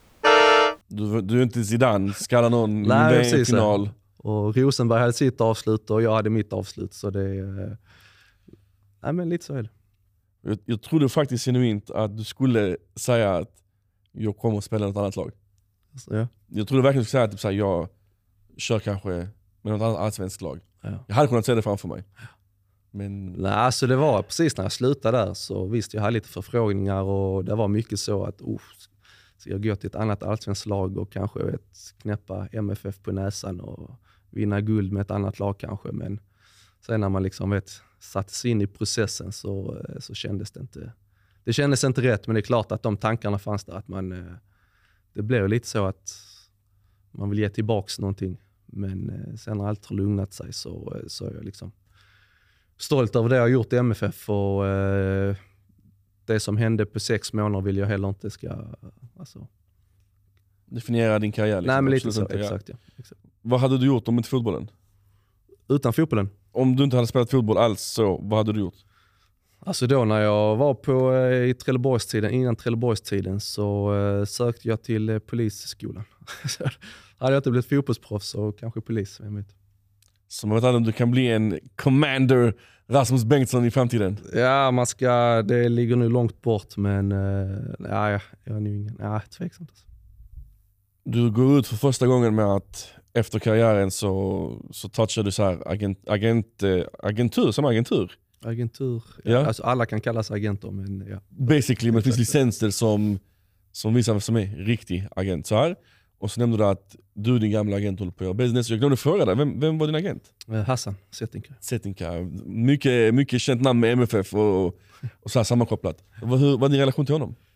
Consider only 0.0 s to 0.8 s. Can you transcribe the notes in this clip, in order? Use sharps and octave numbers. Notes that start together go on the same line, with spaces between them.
D#4 A4 A#4 D5 E5 F5